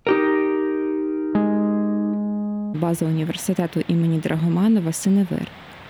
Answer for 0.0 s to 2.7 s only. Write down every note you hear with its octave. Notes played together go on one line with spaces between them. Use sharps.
D#4 G4 A#4
G#3